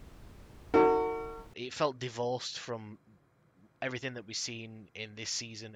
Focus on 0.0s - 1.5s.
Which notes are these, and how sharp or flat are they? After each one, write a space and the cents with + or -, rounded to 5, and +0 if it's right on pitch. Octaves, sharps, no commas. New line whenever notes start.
D#4 +30 F#4 +0 A#4 -45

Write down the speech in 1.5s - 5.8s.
It felt divorced from everything that we've seen in this season